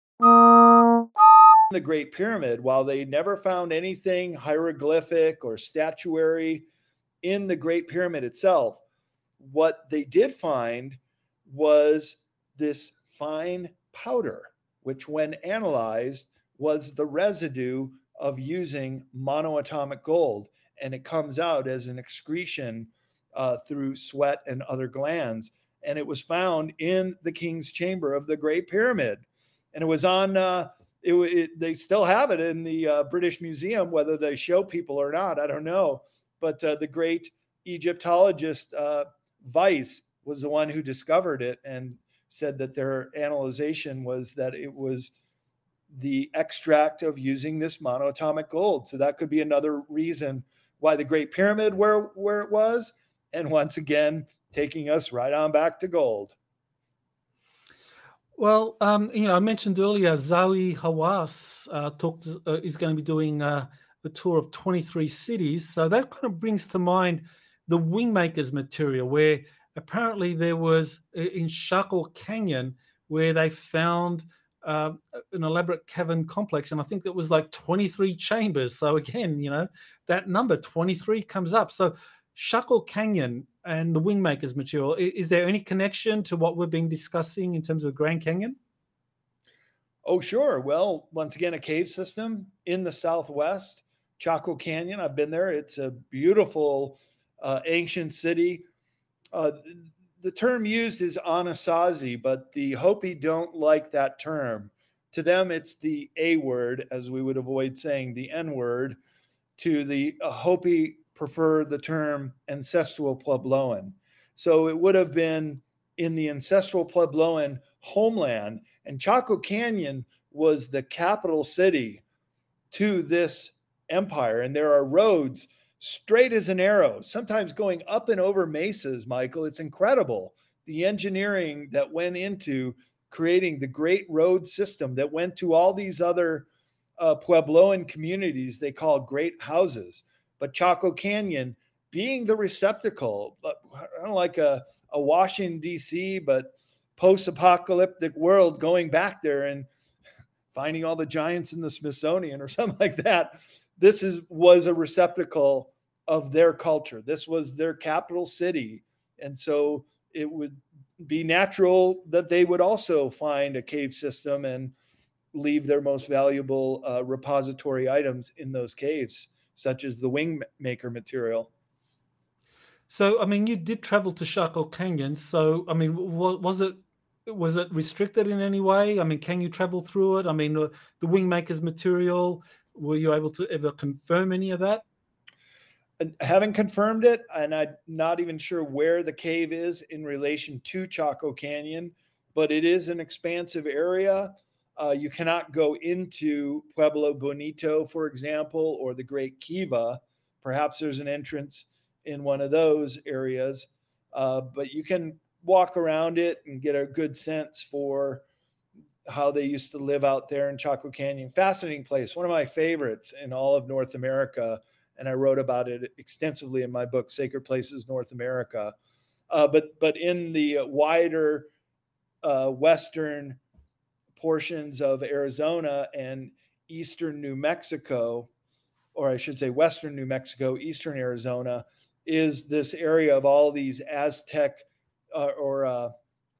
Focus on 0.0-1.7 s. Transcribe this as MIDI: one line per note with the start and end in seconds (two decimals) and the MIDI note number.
0.22 1.01 58
0.22 0.80 87
1.19 1.66 81
1.19 1.52 87